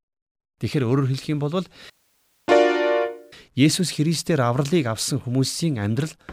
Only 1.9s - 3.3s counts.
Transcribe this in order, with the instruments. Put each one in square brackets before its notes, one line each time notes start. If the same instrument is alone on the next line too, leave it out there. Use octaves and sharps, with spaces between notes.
[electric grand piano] D4 F4 F#4 A#4 D5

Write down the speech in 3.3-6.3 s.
Есүс Христээр авралыг авсан хүмүүсийн амьдрал